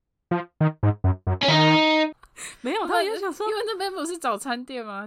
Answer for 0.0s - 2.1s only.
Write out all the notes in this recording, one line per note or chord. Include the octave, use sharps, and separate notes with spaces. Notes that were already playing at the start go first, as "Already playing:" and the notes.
F3
D#3
G#2
F#2
F#2
C#4
D#3 D#4